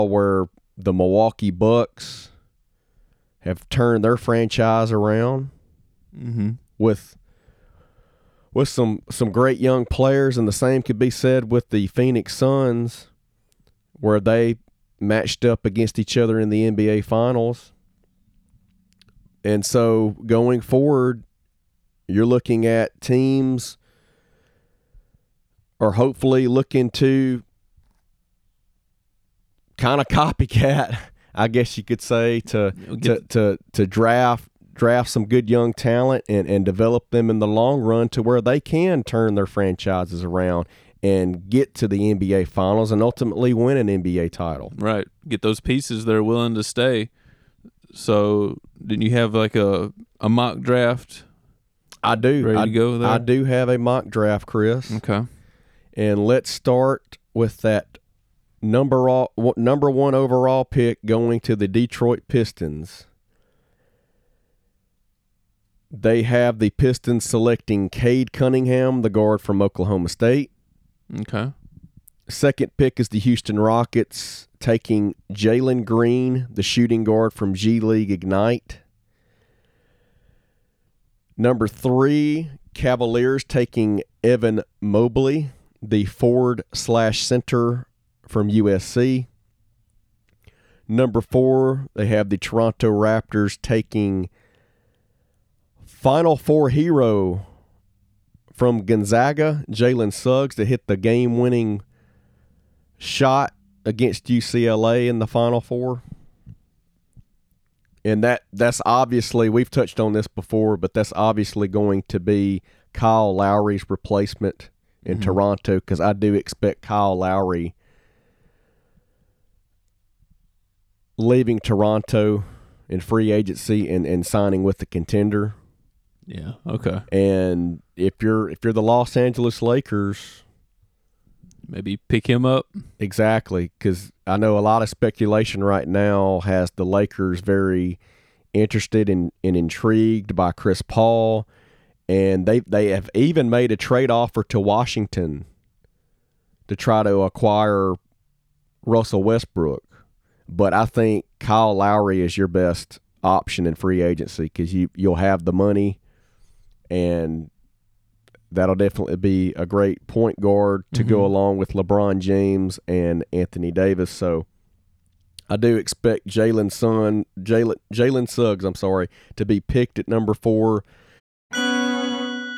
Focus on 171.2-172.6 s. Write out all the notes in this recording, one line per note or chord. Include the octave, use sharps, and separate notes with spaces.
B3 C#4 F#6 B6 F#7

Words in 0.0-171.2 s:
where the Milwaukee Bucks have turned their franchise around Mm-hmm. with with some some great young players and the same could be said with the Phoenix Suns where they matched up against each other in the NBA Finals. And so going forward, you're looking at teams are hopefully looking to kind of copycat, I guess you could say, to to, to to draft draft some good young talent and, and develop them in the long run to where they can turn their franchises around and get to the NBA finals and ultimately win an NBA title. Right. Get those pieces that are willing to stay. So, didn't you have like a, a mock draft? I do. Ready I, to go there? I do have a mock draft, Chris. Okay. And let's start with that number all, number one overall pick going to the Detroit Pistons. They have the Pistons selecting Cade Cunningham, the guard from Oklahoma State. Okay. Second pick is the Houston Rockets taking Jalen Green, the shooting guard from G League Ignite. Number three, Cavaliers taking Evan Mobley, the forward slash center from USC. Number four, they have the Toronto Raptors taking Final Four hero from Gonzaga, Jalen Suggs, to hit the game winning shot against UCLA in the Final Four. And that that's obviously we've touched on this before, but that's obviously going to be Kyle Lowry's replacement in mm-hmm. Toronto because I do expect Kyle Lowry leaving Toronto in free agency and, and signing with the contender. Yeah. Okay. And if you're if you're the Los Angeles Lakers, Maybe pick him up. Exactly, because I know a lot of speculation right now has the Lakers very interested and, and intrigued by Chris Paul, and they they have even made a trade offer to Washington to try to acquire Russell Westbrook. But I think Kyle Lowry is your best option in free agency because you you'll have the money, and that'll definitely be a great point guard to go mm-hmm. along with LeBron James and Anthony Davis. So I do expect Jalen Son Jalen Jalen Suggs, I'm sorry, to be picked at number four